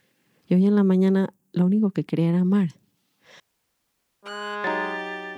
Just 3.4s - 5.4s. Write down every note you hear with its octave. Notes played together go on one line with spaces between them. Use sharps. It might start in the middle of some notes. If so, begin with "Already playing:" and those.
G#3 F#6
F#3 D#4 G4 A6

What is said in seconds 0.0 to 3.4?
Y hoy en la mañana lo único que quería era amar.